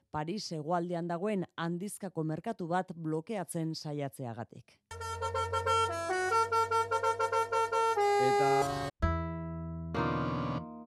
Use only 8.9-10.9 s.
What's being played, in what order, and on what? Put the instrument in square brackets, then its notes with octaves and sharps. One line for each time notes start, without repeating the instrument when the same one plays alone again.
[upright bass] E2 [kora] E4
[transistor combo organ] B2 D3 C#4 [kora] A#3 D#4 F4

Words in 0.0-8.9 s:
Paris egualdean dagoen handizkako merkatu bat blokeatzen saiatzeagatik. Eta,